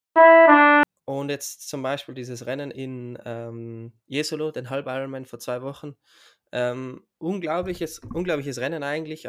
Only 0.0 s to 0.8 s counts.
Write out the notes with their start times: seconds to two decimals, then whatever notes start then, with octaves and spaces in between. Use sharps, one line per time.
0.16 E4
0.48 D4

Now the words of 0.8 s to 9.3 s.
und jetzt zum Beispiel dieses Rennen in ähm, Jesolo, den Halb Ironman vor zwei Wochen. Ähm, unglaubliches, unglaubliches Rennen eigentlich.